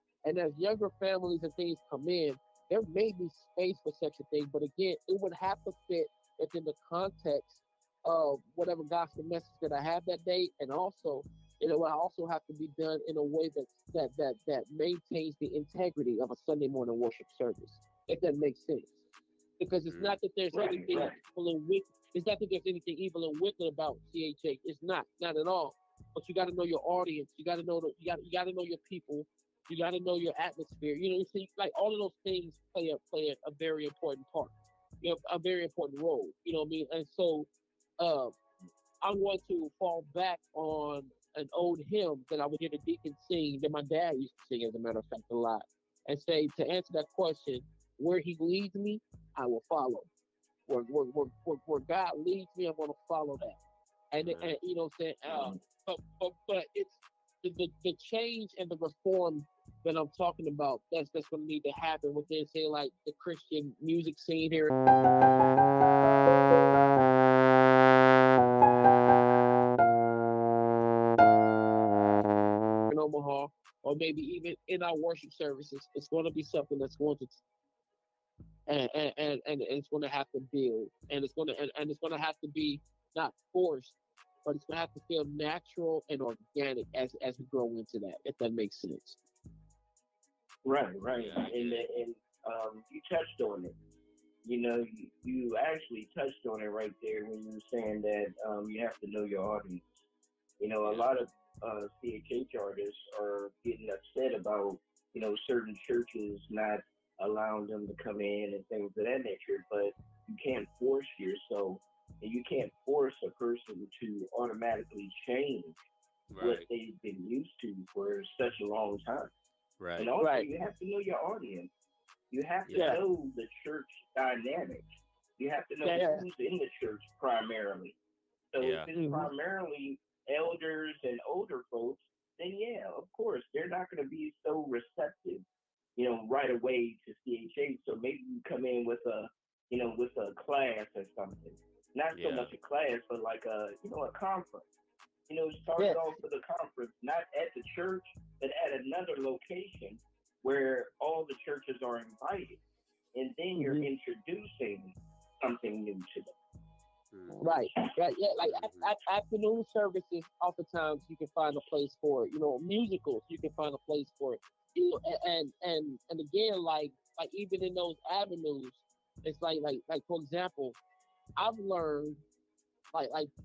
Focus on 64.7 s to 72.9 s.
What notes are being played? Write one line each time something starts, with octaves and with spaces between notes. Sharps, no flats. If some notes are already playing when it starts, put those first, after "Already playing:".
Already playing: C3
G5
F#5
G5
G#5
C#3 G5
F#5
E5
C5
B4
F5
C3 G5
B2 F#5
G#5
G5
G5
A#2 F5
A2 F5
G#2
G#2
A2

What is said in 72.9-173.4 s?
in Omaha, or maybe even in our worship services. It's going to be something that's going to and and, and, and it's going to have to build, and it's going to and, and it's going to have to be not forced, but it's going to have to feel natural and organic as as we grow into that. If that makes sense. Right, right. And and um, you touched on it. You know, you, you actually touched on it right there when you were saying that um, you have to know your audience. You know, a lot of uh, CHH artists are getting upset about, you know, certain churches not allowing them to come in and things of that nature, but you can't force yourself and you can't force a person to automatically change what they've been used to for such a long time. Right. And also, Right. you have to know your audience. You have to Yeah. know the church dynamic. You have to know Yeah. who's in the church primarily. So Yeah. if it's Mhm. primarily elders and older folks, then yeah, of course, they're not going to be so receptive, you know, right away to CHH. So maybe you come in with a, you know, with a class or something. Not so Yeah. much a class, but like a, you know, a conference. You know, start Yeah. off with a conference, not at the church, but at another location where all the churches are invited. and then you're Mhm. introducing something new to them. Mm. Right, right, yeah. Like Mhm. at, at afternoon services, oftentimes you can find a place for it. You know, musicals, you can find a place for it. You know, and and and again, like like even in those avenues, it's like like like for example, I've learned like like